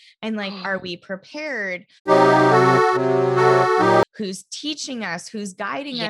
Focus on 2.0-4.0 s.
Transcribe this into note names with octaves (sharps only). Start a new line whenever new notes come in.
C3 F#3 D#4 G4
F#4 A4
C3 F#3
F#4 A4
A#2 F#3 D#4 G4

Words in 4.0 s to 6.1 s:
Who's teaching us? Who's guiding yeah.